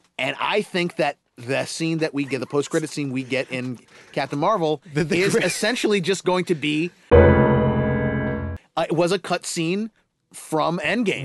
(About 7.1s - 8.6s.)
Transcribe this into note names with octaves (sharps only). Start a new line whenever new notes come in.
F1 C#2 C#3 B4 C#5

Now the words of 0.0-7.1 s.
and I think that the scene that we get, the post credit scene we get in Captain Marvel, the is cre- essentially just going to be,